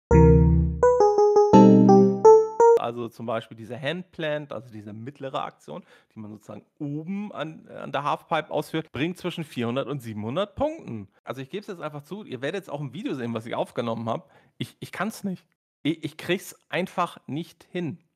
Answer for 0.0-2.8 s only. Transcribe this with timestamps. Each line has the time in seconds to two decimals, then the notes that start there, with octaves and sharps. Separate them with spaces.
0.11 D2 C3 E3 A#4
0.83 B4
1.00 G#4
1.18 G#4
1.36 G#4
1.53 B2 G3 C4 D#4 A4
1.89 G4
2.25 A4
2.60 A#4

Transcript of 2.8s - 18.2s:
Also zum Beispiel diese Handplant, also diese mittlere Aktion, die man sozusagen oben an, an der Halfpipe ausführt, bringt zwischen 400 und 700 Punkten. Also ich gebe es jetzt einfach zu, ihr werdet jetzt auch ein Video sehen, was ich aufgenommen habe. Ich, ich kann es nicht. Ich, ich krieg's einfach nicht hin.